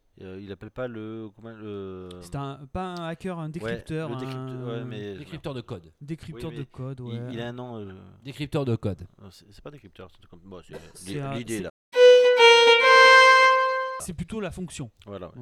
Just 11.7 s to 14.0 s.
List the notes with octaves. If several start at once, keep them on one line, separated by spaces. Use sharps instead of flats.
B4
A#4
C5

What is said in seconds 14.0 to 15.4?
C'est plutôt la fonction. Voilà, ouais.